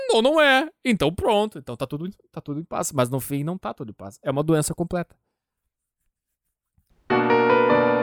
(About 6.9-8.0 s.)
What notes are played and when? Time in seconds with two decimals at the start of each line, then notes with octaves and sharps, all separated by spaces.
7.10 B2 A#3 D4 F#4
7.30 A#4
7.50 B4
7.69 B2 A#3 D4 D5